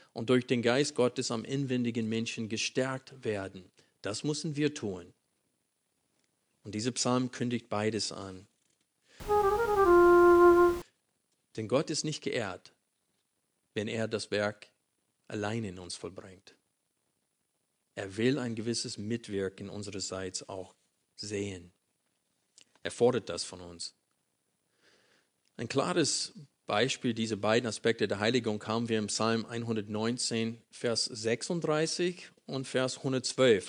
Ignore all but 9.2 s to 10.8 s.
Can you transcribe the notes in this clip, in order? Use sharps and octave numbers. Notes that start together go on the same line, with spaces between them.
G#4
G4
G#4
A#4
G#4
G4
F4